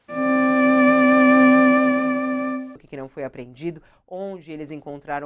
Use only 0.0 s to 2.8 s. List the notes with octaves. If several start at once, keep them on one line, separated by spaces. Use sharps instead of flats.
C4 D5